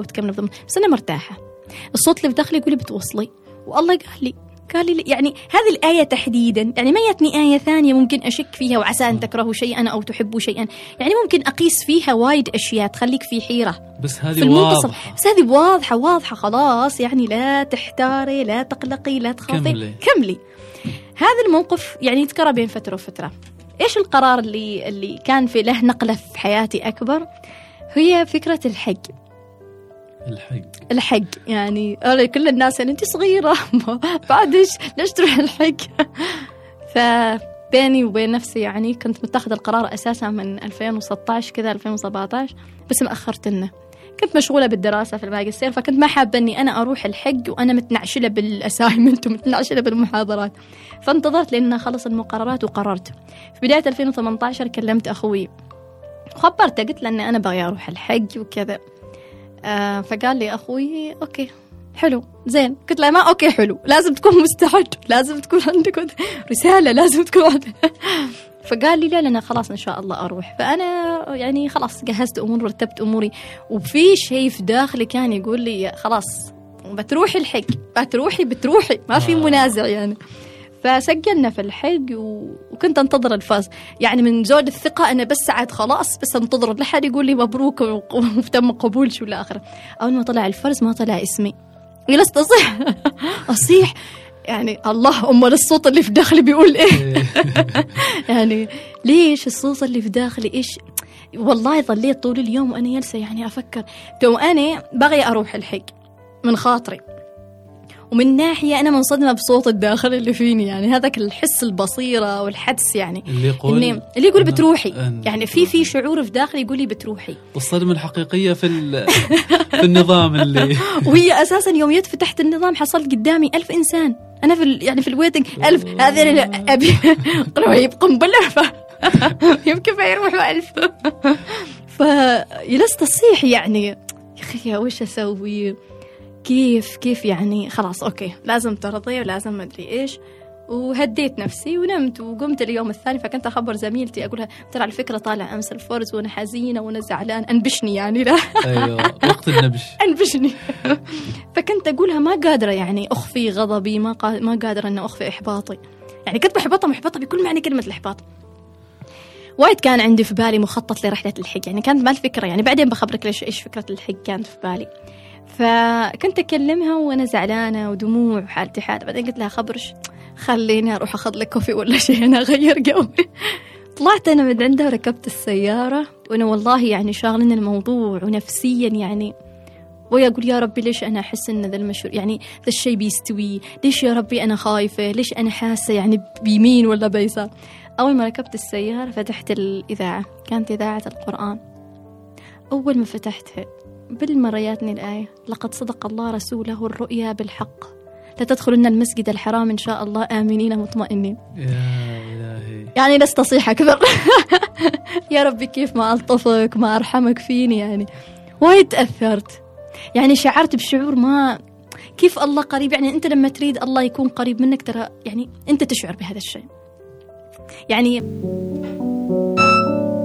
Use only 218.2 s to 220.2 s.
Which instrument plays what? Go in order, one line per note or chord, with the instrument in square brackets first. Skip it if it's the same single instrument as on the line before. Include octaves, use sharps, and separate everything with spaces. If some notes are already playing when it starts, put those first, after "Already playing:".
Already playing: [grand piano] G2 D3 A3
F#3
D4
B3
F#3
[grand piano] A2 [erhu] E6
[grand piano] D4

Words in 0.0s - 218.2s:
أو تكملي بس أنا مرتاحة. الصوت اللي في داخلي يقول لي بتوصلي والله قال لي قال لي يعني هذه الآية تحديدا يعني ما يتني آية ثانية ممكن أشك فيها وعسى أن تكرهوا شيئا أو تحبوا شيئا. يعني ممكن أقيس فيها وايد أشياء تخليك في حيرة. بس هذه واضحة. بس هذه واضحة واضحة خلاص يعني لا تحتاري لا تقلقي لا تخافي. كملي. كملي. هذا الموقف يعني يتكرر بين فترة وفترة. إيش القرار اللي اللي كان في له نقلة في حياتي أكبر؟ هي فكرة الحج. الحق. الحق. يعني كل الناس يعني انت صغيرة. بعد إيش؟ ليش تروح الحق؟ فبيني وبين نفسي يعني كنت متخذ القرار أساسا من 2016 كذا 2017 بس مأخرت لنا كنت مشغولة بالدراسة في الماجستير فكنت ما حابة إني أنا أروح الحج وأنا متنعشلة بالأسايمنت ومتنعشلة بالمحاضرات. فانتظرت لأن أخلص المقررات وقررت. في بداية 2018 كلمت أخوي. وخبرته قلت له إني أنا بغي أروح الحج وكذا. آه فقال لي أخوي okay حلو زين. قلت له ما okay حلو لازم تكون مستعد لازم تكون عندك رسالة لازم تكون عندك. فقال لي لا لا خلاص إن شاء الله أروح. فأنا يعني خلاص جهزت اموري ورتبت أموري وفي شيء في داخلي كان يقول لي خلاص بتروحي الحج بتروحي بتروحي ما في منازع يعني. فسجلنا في الحج و... وكنت انتظر الفاز. يعني من زود الثقة أنا بس ساعات خلاص بس انتظر. لحد يقول لي مبروك وتم قبول شو الآخر أول ما طلع الفرز ما طلع اسمي. جلست أصيح. أصيح. يعني الله أمال الصوت اللي في داخلي بيقول إيه؟ يعني ليش الصوت اللي في داخلي؟ إيش؟ والله ظليت طول اليوم وأنا جالسة يعني أفكر. تو أنا بغي أروح الحج من خاطري. ومن ناحية أنا منصدمة بصوت الداخل اللي فيني يعني هذاك الحس البصيرة والحدس يعني. اللي يقول إني اللي يقول بتروحي. يعني في في شعور في داخلي يقول لي بتروحي. والصدمة الحقيقية في ال- في النظام اللي وهي أساسا يوم فتحت النظام حصلت قدامي ألف إنسان. أنا في ال- يعني في الويتنج ألف. هذا اللي يجيب قنبله ف يمكن ما يروحوا ألف. فجلست اصيح يعني يا أخي وش أسوي؟ كيف كيف يعني خلاص أوكي لازم ترضي ولازم ما أدري إيش. وهديت نفسي ونمت وقمت اليوم الثاني فكنت أخبر زميلتي أقولها ترى على فكرة طالع أمس الفرز وأنا حزينة وأنا زعلان أنبشني يعني لا. أيوه وقت النبش. أنبشني. فكنت أقولها ما قادرة يعني أخفي غضبي ما قا... ما قادرة ان أخفي إحباطي. يعني كنت محبطه محبطه بكل معنى كلمة الإحباط. وايد كان عندي في بالي مخطط لرحلة الحج يعني كانت ما الفكرة يعني بعدين بخبرك ليش إيش فكرة الحج كانت في بالي. فكنت أكلمها وأنا زعلانة ودموع وحالتي حاله بعدين قلت لها خبرش خليني أروح أخذ لك coffee ولا شيء أنا أغير جو طلعت أنا من عندها وركبت السيارة وأنا والله يعني شاغلني الموضوع ونفسيا يعني. ويقول يا ربي ليش أنا أحس إن ذا المشروع يعني ذا الشيء بيستوي؟ ليش يا ربي أنا خايفة؟ ليش أنا حاسة يعني بيمين ولا بيسار؟ أول ما ركبت السيارة فتحت الإذاعة كانت إذاعة القرآن. أول ما فتحتها بالمرياتني الآية. لقد صدق الله رسوله الرؤيا بالحق. لتدخلن المسجد الحرام إن شاء الله آمنين مطمئنين. يا إلهي. يعني لست أصيح أكثر يا ربي كيف ما ألطفك ما أرحمك فيني يعني. وايد تأثرت. يعني شعرت بشعور ما كيف الله قريب؟ يعني أنت لما تريد الله يكون قريب منك ترى يعني أنت تشعر بهذا الشيء. يعني